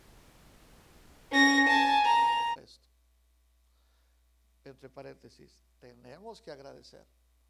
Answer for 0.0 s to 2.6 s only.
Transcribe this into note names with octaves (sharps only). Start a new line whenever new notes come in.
C#4 A#6
G#5 A5
A#5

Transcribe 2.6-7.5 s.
esto. Entre paréntesis, tenemos que agradecer.